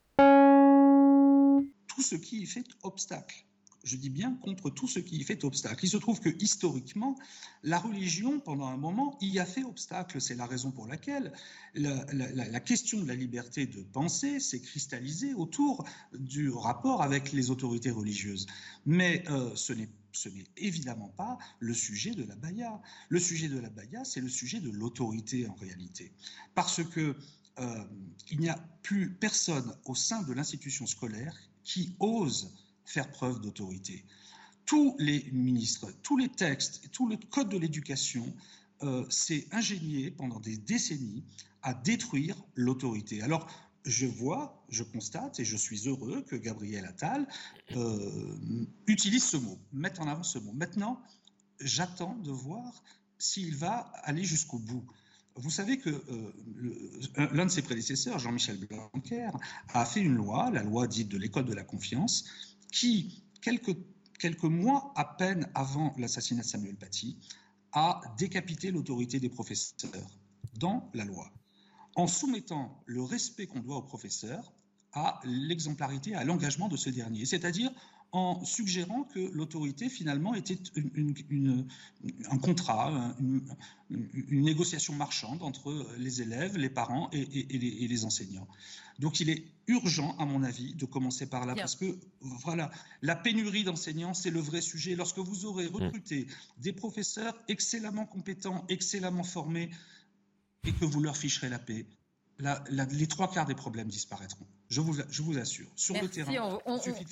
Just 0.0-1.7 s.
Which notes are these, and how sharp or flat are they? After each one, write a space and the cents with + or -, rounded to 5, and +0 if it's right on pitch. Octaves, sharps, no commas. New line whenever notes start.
C#4 +0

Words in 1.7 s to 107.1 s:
tout ce qui y fait obstacle. Je dis bien contre tout ce qui y fait obstacle. Il se trouve que historiquement, la religion, pendant un moment, y a fait obstacle. C'est la raison pour laquelle la, question de la liberté de penser s'est cristallisée autour du rapport avec les autorités religieuses. Mais euh, ce n'est ce n'est évidemment pas le sujet de la baya. Le sujet de la baya, c'est le sujet de l'autorité en réalité. Parce que euh, il n'y a plus personne au sein de l'institution scolaire qui ose faire preuve d'autorité. Tous les ministres, tous les textes, tout le code de l'éducation euh, s'est ingénié pendant des décennies à détruire l'autorité. Alors, je vois, je constate et je suis heureux que Gabriel Attal euh, utilise ce mot, mette en avant ce mot. Maintenant, j'attends de voir s'il va aller jusqu'au bout. Vous savez que euh, l'un de ses prédécesseurs, Jean-Michel Blanquer, a fait une loi, la loi dite de l'école de la confiance, qui, quelques, quelques mois à peine avant l'assassinat de Samuel Paty, a décapité l'autorité des professeurs dans la loi, en soumettant le respect qu'on doit aux professeurs à l'exemplarité, à l'engagement de ce dernier, c'est-à-dire en suggérant que l'autorité finalement était un contrat, une, négociation marchande entre les élèves, les parents et, les, enseignants. Donc il est urgent, à mon avis, de commencer par là, parce que voilà, la pénurie d'enseignants, c'est le vrai sujet. Lorsque vous aurez mmh. recruté des professeurs excellemment compétents, excellemment formés, et que vous leur ficherez la paix, les trois quarts des problèmes disparaîtront. Je vous, je vous assure. Sur le terrain, on,